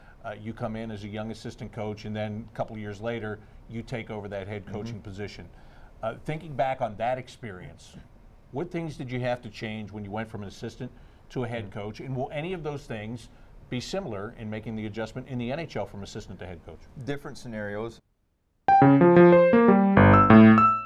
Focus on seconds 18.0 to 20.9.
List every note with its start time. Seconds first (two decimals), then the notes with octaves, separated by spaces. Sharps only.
18.68 G5
18.82 C#3
19.01 F3
19.16 F3
19.32 C5
19.53 A#3
19.68 G3
19.97 G1
20.14 E6
20.30 A2
20.58 E6